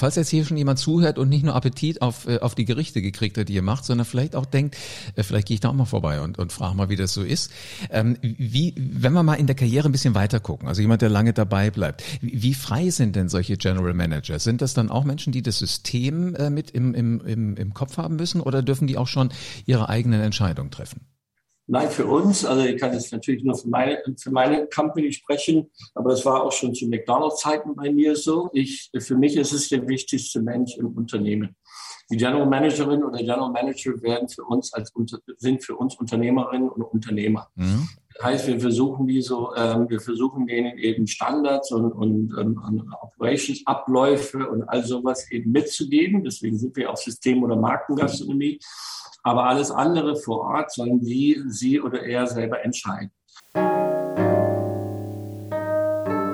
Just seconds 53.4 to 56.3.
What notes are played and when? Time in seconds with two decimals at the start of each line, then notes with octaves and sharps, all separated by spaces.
53.55 D#3 F#3 C#4 G#4
54.16 G#2 F#3 G3 F4
55.52 D#4
56.06 G2 A4